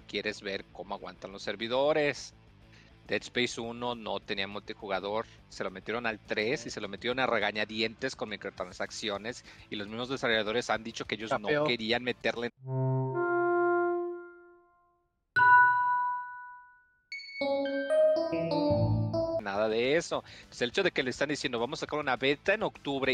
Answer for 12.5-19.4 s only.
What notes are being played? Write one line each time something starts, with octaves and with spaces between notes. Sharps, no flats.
C3
F4
B5 F#6
C#7
C#4
G6
D#5
E4
E3
D4
A1
E4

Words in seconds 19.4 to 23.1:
nada de eso. Entonces el hecho de que le están diciendo vamos a sacar una beta en octubre